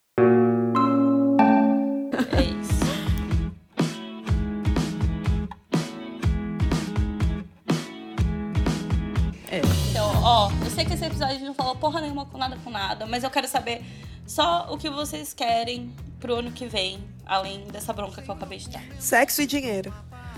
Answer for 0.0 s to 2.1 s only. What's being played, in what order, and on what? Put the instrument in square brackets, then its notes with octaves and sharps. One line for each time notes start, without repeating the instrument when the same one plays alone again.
[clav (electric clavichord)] A#2 [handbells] F#4
[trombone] C#4 [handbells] C6 E6
[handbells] A3 G5 A5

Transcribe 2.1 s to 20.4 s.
É isso. É. Então, ó, eu sei que esse episódio não falou porra nenhuma com nada com nada, mas eu quero saber só o que vocês querem pro ano que vem, além dessa bronca que eu acabei de dar. Sexo e dinheiro.